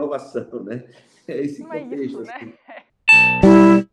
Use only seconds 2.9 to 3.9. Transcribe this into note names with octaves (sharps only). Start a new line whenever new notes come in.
B1 A5
G3 E4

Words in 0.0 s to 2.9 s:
inovação, né? É esse não contexto. É isso, assim.